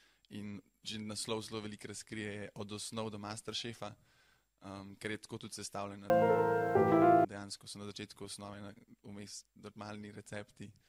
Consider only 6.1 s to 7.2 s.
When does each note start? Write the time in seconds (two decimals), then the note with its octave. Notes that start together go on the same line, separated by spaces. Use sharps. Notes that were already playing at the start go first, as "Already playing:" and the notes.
Already playing: A2 E3 C5 F5
6.22 A#4
6.30 A4
6.37 A#4
6.75 A2 E3 G4
6.92 E4
7.02 F4